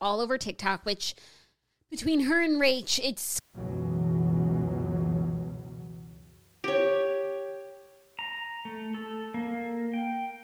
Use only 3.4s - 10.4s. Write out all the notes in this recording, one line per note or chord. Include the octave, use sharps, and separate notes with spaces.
C#2 F#2 B2 E3 F#3
G4 C#5
A#5
A3
A4
A#3
G5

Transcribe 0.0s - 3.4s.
all over TikTok, which between her and Rach, it's